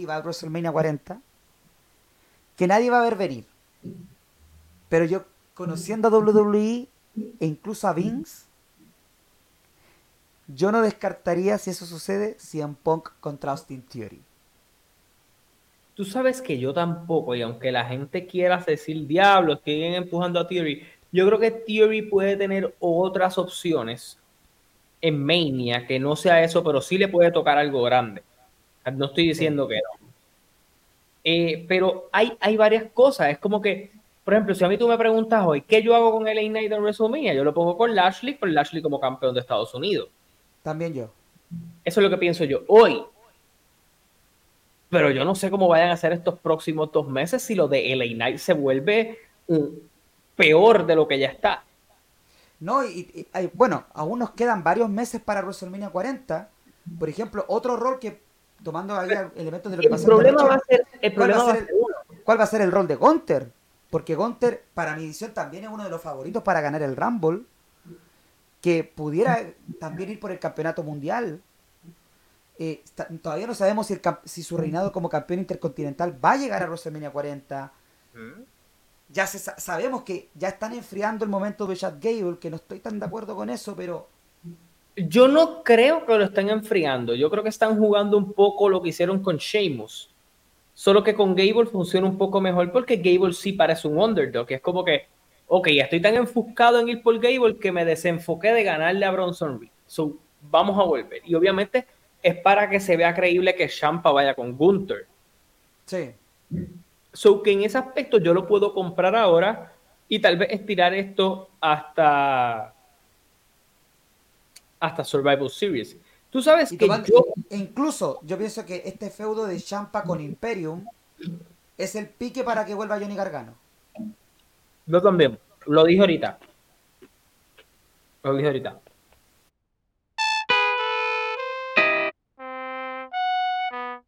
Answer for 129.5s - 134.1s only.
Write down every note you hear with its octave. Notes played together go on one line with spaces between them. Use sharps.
A5
G#4 B4
A4
C5
E4 G4 D#5
C4
F#5
B3